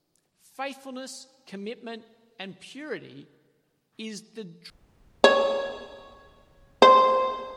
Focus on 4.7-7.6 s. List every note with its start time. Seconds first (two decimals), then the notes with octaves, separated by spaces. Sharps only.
5.24 C#5
6.82 C5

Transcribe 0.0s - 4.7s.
Faithfulness, commitment, and purity is the,